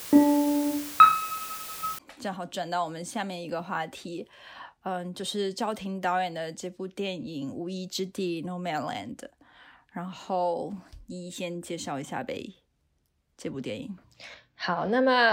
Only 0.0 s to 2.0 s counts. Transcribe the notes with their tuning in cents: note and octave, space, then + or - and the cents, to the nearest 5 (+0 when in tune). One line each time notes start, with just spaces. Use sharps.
D4 -15
E6 -45